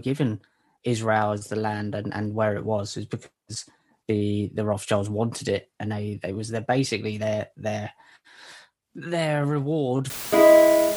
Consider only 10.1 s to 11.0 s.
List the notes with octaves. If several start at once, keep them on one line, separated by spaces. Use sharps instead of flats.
G#3 E4